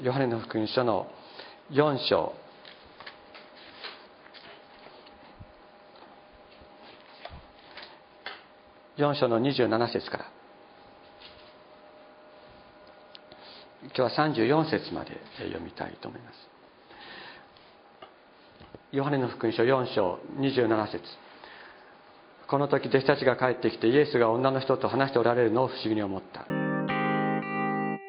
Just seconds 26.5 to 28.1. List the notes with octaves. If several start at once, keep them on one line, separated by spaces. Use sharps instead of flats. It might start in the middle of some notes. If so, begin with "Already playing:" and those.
Already playing: D#3 G3 C4 D5
D#3 G#3 C4 G4
G4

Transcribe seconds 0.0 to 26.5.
ヨハネの福音書の 4章。4章の27節から。今日は34節まで読みたいと思います。ヨハネの福音書4章27節。この時弟子たちが帰ってきてイエスが女の人と話しておられるのを不思議に思った。